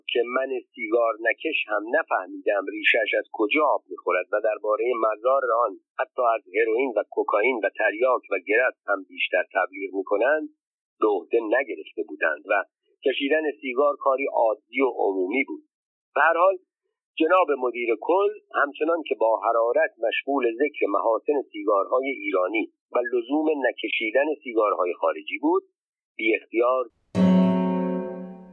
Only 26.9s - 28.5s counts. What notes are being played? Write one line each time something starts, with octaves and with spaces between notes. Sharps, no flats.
F#3 A3 C4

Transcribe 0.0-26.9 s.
که من سیگار نکش هم نفهمیدم ریشش از کجا آب می‌خورد و درباره مزار آن حتی از هروئین و کوکائین و تریاک و گرد هم بیشتر تبلیغ می‌کنند به عهده نگرفته بودند و کشیدن سیگار کاری عادی و عمومی بود. به هر حال جناب مدیر کل همچنان که با حرارت مشغول ذکر محاسن سیگارهای ایرانی و لزوم نکشیدن سیگارهای خارجی بود بی اختیار